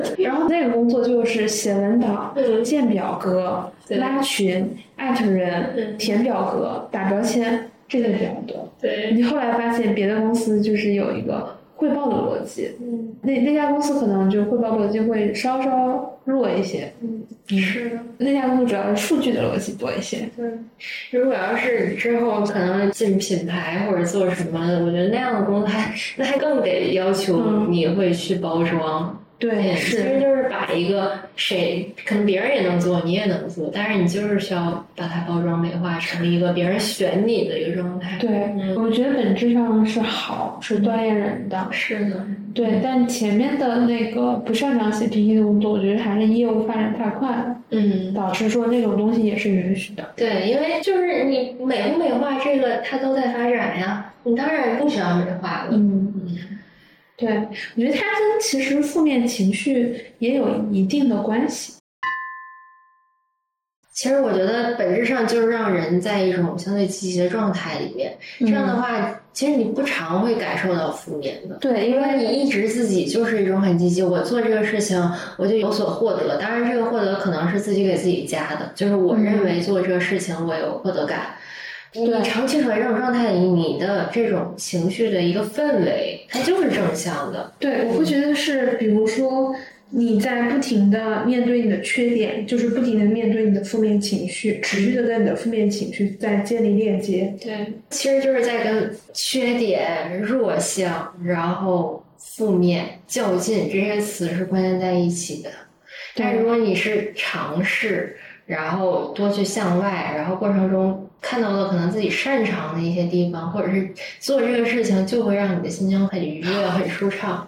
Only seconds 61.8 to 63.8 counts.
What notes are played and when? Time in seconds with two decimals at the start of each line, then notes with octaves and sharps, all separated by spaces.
62.03 C6 A6 B6